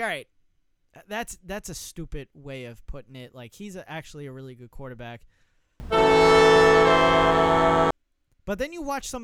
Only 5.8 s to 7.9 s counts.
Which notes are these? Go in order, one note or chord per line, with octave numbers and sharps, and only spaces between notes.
F#2 E3 A3 A4
C5
A4